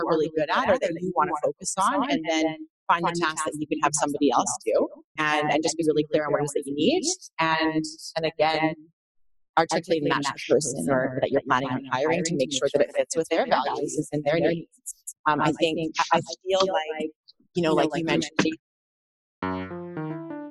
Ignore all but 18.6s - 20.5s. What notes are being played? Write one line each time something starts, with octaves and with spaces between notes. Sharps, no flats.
F#2
F3
D#3
E4
D4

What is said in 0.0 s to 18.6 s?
really good at or that you want to focus on, and then find the tasks that you can have somebody else do, and, and just be really clear on what it is that you need. And and again, articulating that person or that you're planning on hiring to make sure that it fits with their values and their needs. Um, I think I feel like you know, like you mentioned,